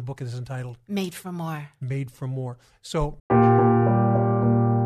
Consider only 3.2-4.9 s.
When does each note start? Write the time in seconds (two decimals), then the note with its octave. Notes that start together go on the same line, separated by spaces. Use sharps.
3.30 A#2 G4
3.58 A#2
3.87 G3
4.15 G3
4.43 A#2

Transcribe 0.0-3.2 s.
the book is entitled Made for more. Made for More. So